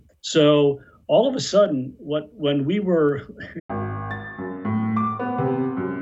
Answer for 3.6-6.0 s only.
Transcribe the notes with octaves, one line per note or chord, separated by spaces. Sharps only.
G#1
A6
F#2
A2
D6
B3
C3
F#2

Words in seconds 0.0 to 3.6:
So all of a sudden, what when we were